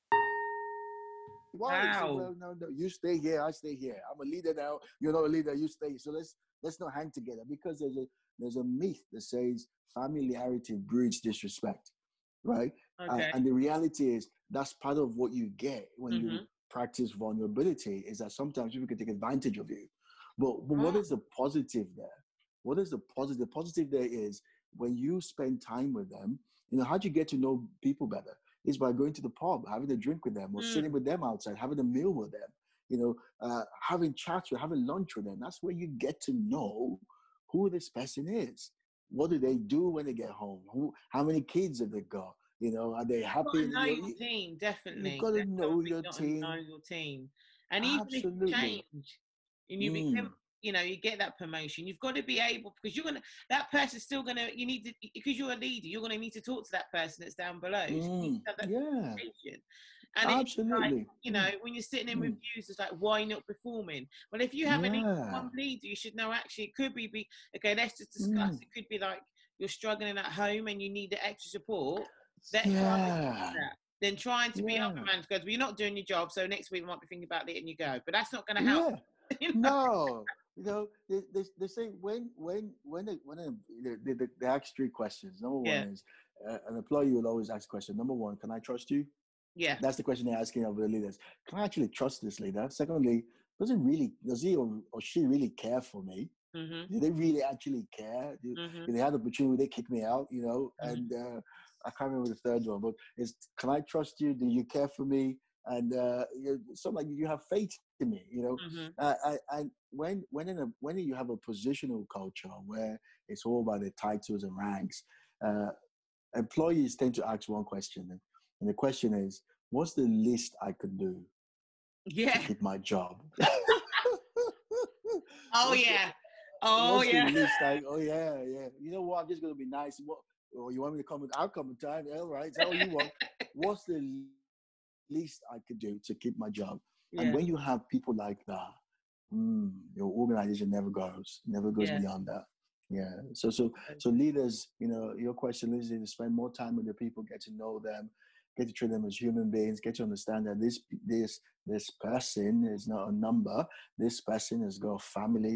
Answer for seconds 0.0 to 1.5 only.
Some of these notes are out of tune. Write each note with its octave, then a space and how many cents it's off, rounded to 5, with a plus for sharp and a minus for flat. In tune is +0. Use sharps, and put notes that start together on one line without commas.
G#4 +0 A#5 -20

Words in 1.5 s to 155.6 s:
Why? Wow. well, no, no. You stay here. I stay here. I'm a leader now. You're not a leader. You stay. So let's let's not hang together because there's a there's a myth that says familiarity breeds disrespect, right? Uh, Okay. and the reality is that's part of what you get when you Mhm. practice vulnerability is that sometimes people can take advantage of you. But, but what Ah. is the positive there? What is the positive? The positive there is when you spend time with them, you know, how do you get to know people better? Is by going to the pub, having a drink with them, or Mm. sitting with them outside, having a meal with them, you know, uh, having chats with, having lunch with them. That's where you get to know who this person is. What do they do when they get home? Who, how many kids have they got? You know, are they You've happy? got to You know your you- team, definitely. You've gotta That's know your team. Know your team, and even if you change, and you Mm. become, you know, you get that promotion, you've got to be able because you're gonna. That person's still gonna. You need to because you're a leader. You're gonna need to talk to that person that's down below. So you need Mm, yeah. And it's like, absolutely. you know, when you're sitting in Mm. reviews, it's like, why not performing? Well, if you have an Yeah. one leader, you should know actually it could be, be okay, let's just discuss. Mm. It could be like you're struggling at home and you need the extra support. And Yeah. Then trying to be up Yeah. man goes, well, you're not doing your job, so next week we might be thinking about it and you go. But that's not going to help. Yeah. you know? no, you know, they, they, they say when when when they, when they, they, they, they ask three questions. Number one Yeah. is uh, an employee will always ask a question. Number one, can I trust you? Yeah. That's the question they're asking of the leaders. Can I actually trust this leader? Secondly, does it really does he or, or she really care for me? hmm Do they really actually care? Do, hmm if they had the opportunity, they kick me out, you know. Mhm. And uh, I can't remember the third one, but it's can I trust you? Do you care for me? And uh, something like you have faith in me, you know. hmm Uh, I, I, when when in a when you have a positional culture where it's all about the titles and ranks, uh, employees tend to ask one question, and the question is, "What's the least I could do to Yeah. keep my job?" Oh, yeah. Oh, What's yeah. Least I, oh yeah, yeah. You know what? I'm just gonna be nice. What? Oh, you want me to come? I'll come in time. All right. Tell you what. What's the least I could do to keep my job? And Yeah. when you have people like that, mm, your organization never goes, never goes Yeah. beyond that. Yeah. So, so, so leaders, you know, your question is to spend more time with the people, get to know them, get to treat them as human beings, get to understand that this, this, this person is not a number. This person has got family.